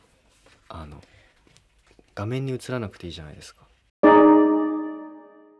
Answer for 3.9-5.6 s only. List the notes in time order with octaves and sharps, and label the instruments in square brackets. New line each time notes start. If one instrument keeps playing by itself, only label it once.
[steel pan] D#4 G#4 D5